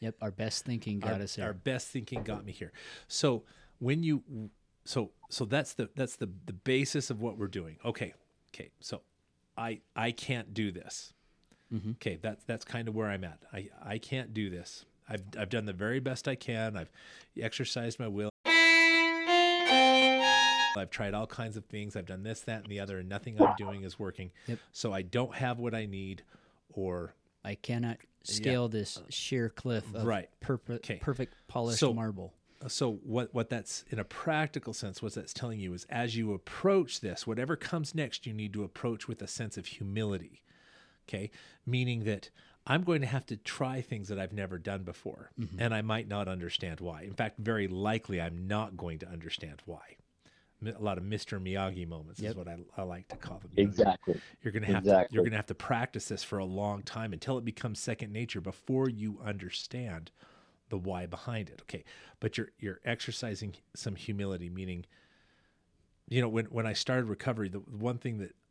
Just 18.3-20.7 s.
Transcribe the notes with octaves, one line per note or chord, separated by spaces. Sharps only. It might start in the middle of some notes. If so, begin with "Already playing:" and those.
E4 B5
F4
C4 G5
G#5 A#5